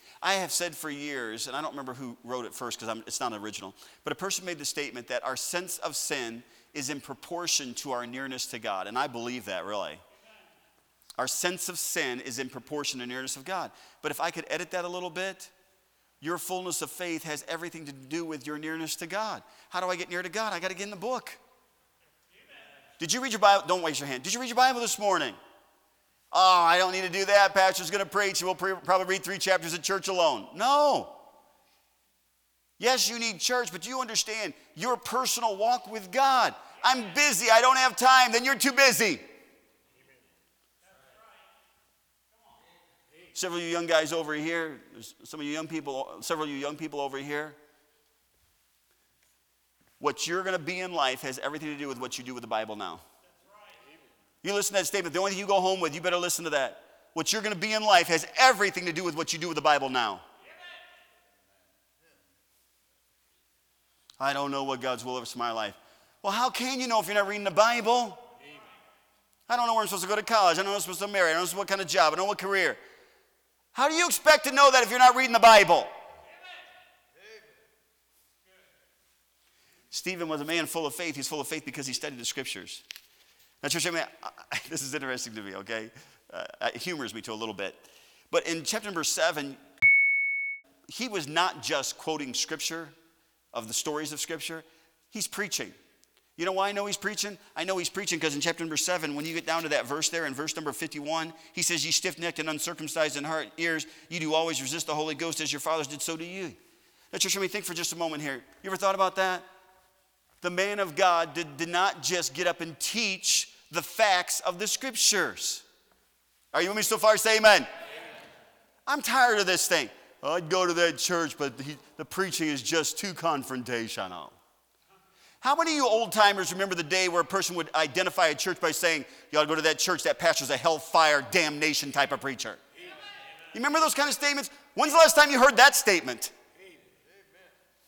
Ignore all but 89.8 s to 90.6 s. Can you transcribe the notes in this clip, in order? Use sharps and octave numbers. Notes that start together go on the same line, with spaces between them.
C#7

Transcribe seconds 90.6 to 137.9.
he was not just quoting scripture of the stories of scripture, he's preaching. You know why I know he's preaching? I know he's preaching because in chapter number seven, when you get down to that verse there in verse number 51, he says, Ye stiff necked and uncircumcised in heart, ears, you do always resist the Holy Ghost as your fathers did, so do you. Now, church, let me think for just a moment here. You ever thought about that? The man of God did, did not just get up and teach the facts of the scriptures. Are you with me so far? Say amen. amen. I'm tired of this thing. I'd go to that church, but the, the preaching is just too confrontational. How many of you old timers remember the day where a person would identify a church by saying, You ought to go to that church, that pastor's a hellfire, damnation type of preacher? You remember those kind of statements? When's the last time you heard that statement?